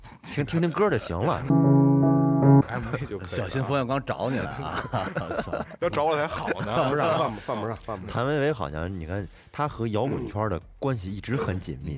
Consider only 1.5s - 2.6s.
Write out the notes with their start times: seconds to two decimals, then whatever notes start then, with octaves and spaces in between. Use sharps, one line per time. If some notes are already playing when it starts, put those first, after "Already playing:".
Already playing: C#3 E3
1.64 C#3
2.03 E3
2.42 C#3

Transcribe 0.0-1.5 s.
听听听歌就行了。